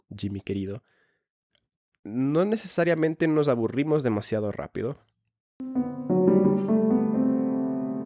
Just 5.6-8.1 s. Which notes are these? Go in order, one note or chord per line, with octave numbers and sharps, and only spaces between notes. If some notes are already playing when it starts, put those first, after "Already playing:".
Already playing: C4
B3
F#3
G3
G3
A3
B3
C4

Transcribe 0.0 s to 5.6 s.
Jimmy querido, no necesariamente nos aburrimos demasiado rápido,